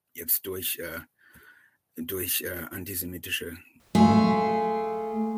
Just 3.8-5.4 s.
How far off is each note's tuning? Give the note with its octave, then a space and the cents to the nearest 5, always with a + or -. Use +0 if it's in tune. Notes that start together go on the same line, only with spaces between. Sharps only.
A3 +0 F4 -20 G#4 +0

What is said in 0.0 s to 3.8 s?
jetzt durch, äh, durch äh, antisemitische